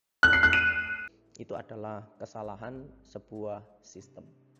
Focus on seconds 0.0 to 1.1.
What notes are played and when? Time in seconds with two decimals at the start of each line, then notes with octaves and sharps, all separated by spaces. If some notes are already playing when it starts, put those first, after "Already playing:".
0.23 F#6
0.33 C7
0.43 F#6
0.53 D#7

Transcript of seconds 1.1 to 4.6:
itu adalah kesalahan sebuah sistem.